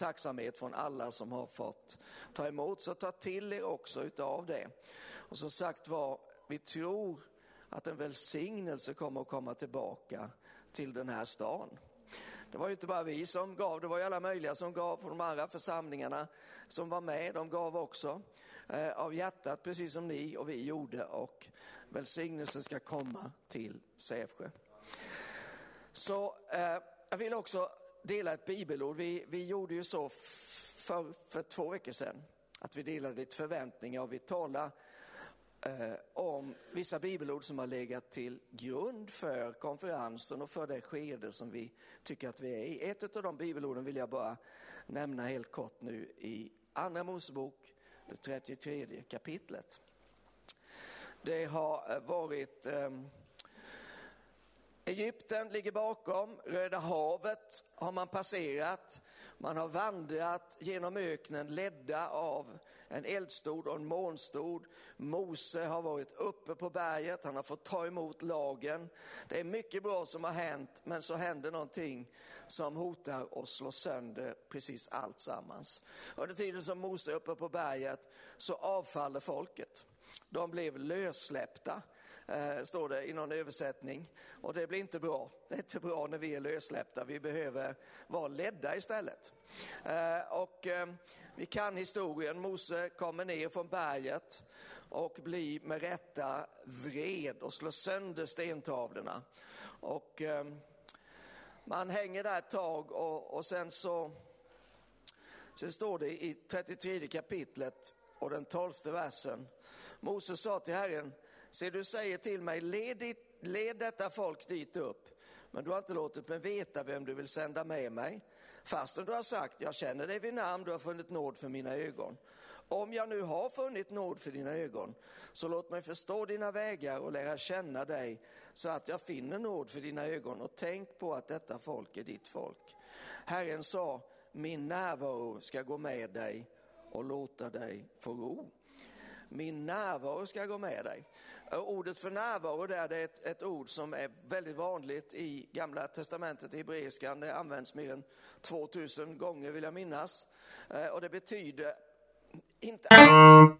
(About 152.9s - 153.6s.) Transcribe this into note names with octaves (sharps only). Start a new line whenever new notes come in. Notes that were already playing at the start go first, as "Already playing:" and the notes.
A3
D4
D#3